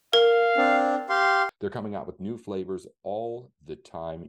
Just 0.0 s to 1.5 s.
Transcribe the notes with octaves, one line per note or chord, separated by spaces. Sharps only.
A#4 F5
C4 D4
G4 F5 C6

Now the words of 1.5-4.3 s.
They're coming out with new flavors all the time.